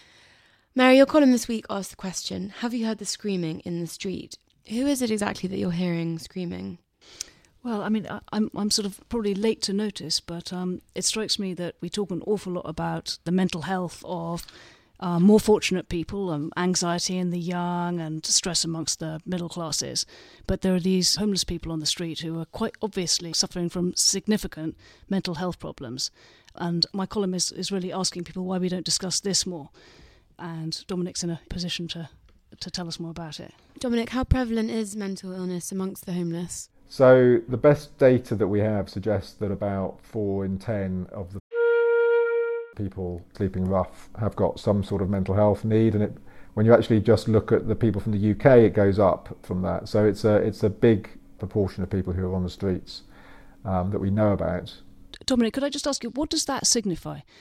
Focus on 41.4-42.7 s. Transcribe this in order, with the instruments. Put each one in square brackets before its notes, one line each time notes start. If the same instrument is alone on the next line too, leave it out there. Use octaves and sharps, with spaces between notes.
[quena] A#4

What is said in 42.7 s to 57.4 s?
people sleeping rough have got some sort of mental health need, and it, when you actually just look at the people from the UK, it goes up from that. So it's a it's a big proportion of people who are on the streets um, that we know about. Dominic, could I just ask you, what does that signify?